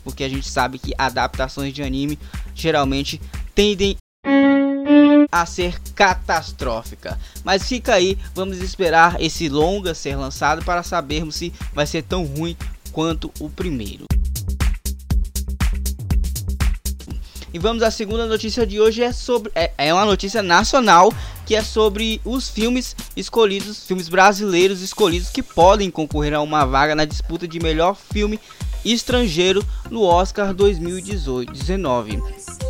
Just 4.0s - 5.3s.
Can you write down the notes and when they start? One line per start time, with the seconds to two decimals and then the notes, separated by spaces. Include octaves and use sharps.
4.25 C#4
4.86 D4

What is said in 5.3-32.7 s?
a ser catastrófica. Mas fica aí, vamos esperar esse longa ser lançado para sabermos se vai ser tão ruim quanto o primeiro. E vamos à segunda notícia de hoje é sobre é, é uma notícia nacional que é sobre os filmes escolhidos, filmes brasileiros escolhidos que podem concorrer a uma vaga na disputa de melhor filme estrangeiro no Oscar 2018-19.